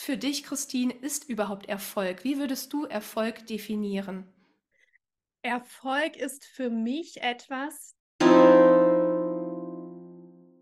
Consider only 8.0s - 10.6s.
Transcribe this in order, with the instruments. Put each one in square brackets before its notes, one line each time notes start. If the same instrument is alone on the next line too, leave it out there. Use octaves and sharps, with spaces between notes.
[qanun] F3 C4 D#4 E4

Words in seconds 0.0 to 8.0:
für dich, Christine, ist überhaupt Erfolg? Wie würdest du Erfolg definieren? Erfolg ist für mich etwas,